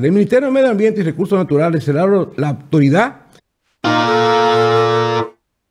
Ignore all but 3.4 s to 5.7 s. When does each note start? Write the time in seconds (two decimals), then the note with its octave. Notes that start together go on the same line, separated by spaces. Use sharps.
3.85 A#3 D#4 F4
4.06 A4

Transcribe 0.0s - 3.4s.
El Ministerio del Medio Ambiente y Recursos Naturales será la autoridad